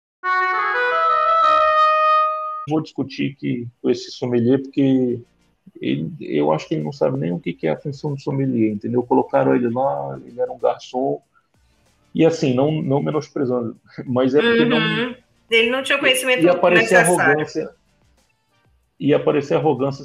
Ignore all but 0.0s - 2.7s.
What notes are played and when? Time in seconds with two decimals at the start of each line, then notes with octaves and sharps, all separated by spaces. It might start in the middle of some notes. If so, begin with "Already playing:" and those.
0.24 F#4
0.41 F#4
0.53 A4
0.58 G#4
0.74 B4
0.92 E5
1.09 D#5
1.26 E5
1.43 D#5
1.59 D#5